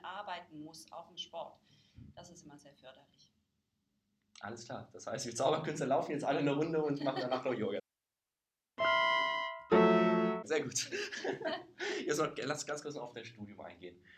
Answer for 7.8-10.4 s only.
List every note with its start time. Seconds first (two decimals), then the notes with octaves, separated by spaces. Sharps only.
8.80 E5 B5 C6 F6
9.72 F3 F#3 A3 A4 E5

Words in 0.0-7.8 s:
arbeiten muss, auch im Sport. Das ist immer sehr förderlich. Alles klar. Das heißt, wir Zauberkünstler laufen jetzt alle eine Runde und machen danach noch Yoga.